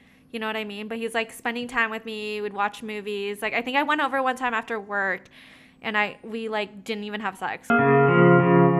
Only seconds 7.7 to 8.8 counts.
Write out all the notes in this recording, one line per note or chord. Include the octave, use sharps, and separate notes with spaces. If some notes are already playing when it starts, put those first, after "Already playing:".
Already playing: A#3 G#4
C#3
F3
C#3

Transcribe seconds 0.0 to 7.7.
you know what I mean? But he was like spending time with me, We'd watch movies. Like I think I went over one time after work and I we like didn't even have sex.